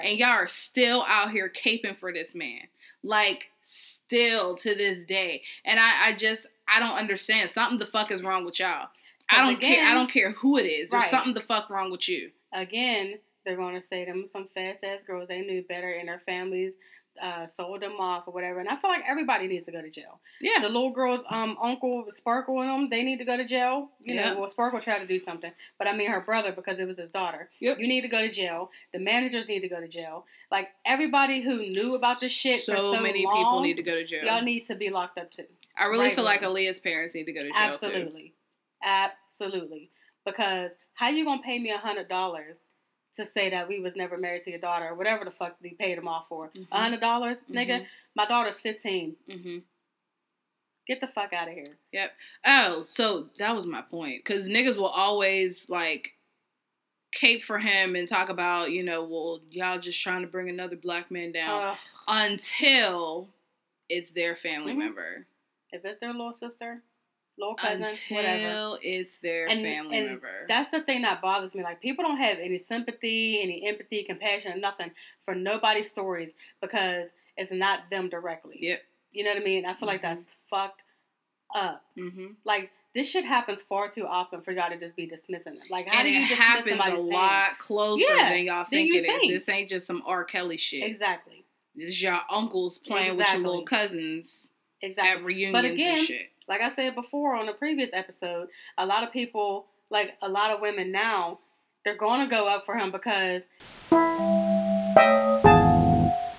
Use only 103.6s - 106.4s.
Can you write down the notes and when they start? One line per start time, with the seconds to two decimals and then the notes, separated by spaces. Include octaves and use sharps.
103.92 E4
104.18 G3 E5
104.97 A3 C#5 D#5 E5 G5 D#6
105.44 G#1 E2 G#4 F5 F#5 A5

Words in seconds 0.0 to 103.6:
And y'all are still out here caping for this man. Like, still to this day. And I, I just, I don't understand. Something the fuck is wrong with y'all. I don't care. I don't care who it is. There's Right. something the fuck wrong with you. Again, they're going to say them some fast ass girls. They knew better, and their families uh, sold them off or whatever. And I feel like everybody needs to go to jail. Yeah. The little girl's um uncle Sparkle and them, they need to go to jail. You Yeah. know, well Sparkle tried to do something, but I mean her brother because it was his daughter. Yep. You need to go to jail. The managers need to go to jail. Like everybody who knew about this shit so, so many long, people need to go to jail. Y'all need to be locked up too. I really feel like regularly. Aaliyah's parents need to go to jail too. Absolutely, absolutely. Because how you gonna pay me a hundred dollars to say that we was never married to your daughter or whatever the fuck they paid them off for? Mhm. A hundred dollars, Mhm. nigga. My daughter's fifteen. hmm Get the fuck out of here. Yep. Oh, so that was my point. Because niggas will always like cape for him and talk about, you know, well, y'all just trying to bring another black man down Ugh. until it's their family Mhm. member. if it's their little sister, little cousin, whatever. Until it's their And, family and member. that's the thing that bothers me. Like people don't have any sympathy, any empathy, compassion, nothing for nobody's stories because it's not them directly. Yep. You know what I mean? I feel like Mhm. that's fucked up. hmm Like this shit happens far too often for y'all to just be dismissing it. Like how And do it you dismiss happens a pain? lot closer Yeah, than y'all think it is. think. This ain't just some R. Kelly shit. Exactly. This is your uncles playing with your little cousins Exactly. at reunions again, and shit. Like I said before on the previous episode, a lot of people, like a lot of women now, they're going to go up for him because